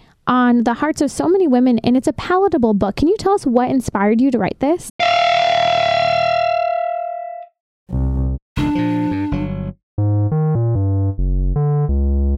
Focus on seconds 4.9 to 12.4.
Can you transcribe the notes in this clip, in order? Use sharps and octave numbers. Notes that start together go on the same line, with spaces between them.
E5 F5
C2
E1 C#2 D4
A#2 F3
G2
G1 F#3
G#2
D#3
A#2
G2
F#1
D3
C#2